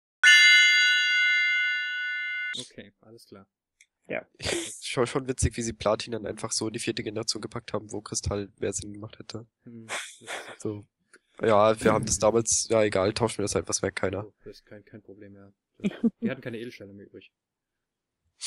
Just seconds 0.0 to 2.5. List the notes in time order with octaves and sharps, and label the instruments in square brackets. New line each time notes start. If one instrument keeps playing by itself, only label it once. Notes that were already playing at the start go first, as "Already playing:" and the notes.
[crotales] F#6 A6 C7 F7 F#7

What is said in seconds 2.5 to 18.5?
Okay, alles klar. Schon, schon witzig, wie sie Platin dann einfach so in die vierte Generation gepackt haben, wo Kristall mehr Sinn gemacht hätte. Hm, So. Ja, wir haben das damals, ja egal, tauschen wir das halt, was merkt keiner. Oh, das ist kein, kein Problem, ja. Wir hatten keine Edelsteine mehr übrig.